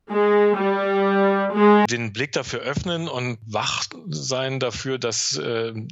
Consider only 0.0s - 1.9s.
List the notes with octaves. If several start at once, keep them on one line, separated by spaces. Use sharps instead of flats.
G#3
G3
G#3